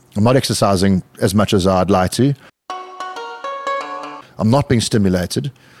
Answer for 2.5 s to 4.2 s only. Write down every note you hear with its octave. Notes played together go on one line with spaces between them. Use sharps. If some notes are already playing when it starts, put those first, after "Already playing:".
F#4
F#4
A#4
C#5
C#5
D3
D3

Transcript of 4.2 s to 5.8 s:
I'm not being stimulated.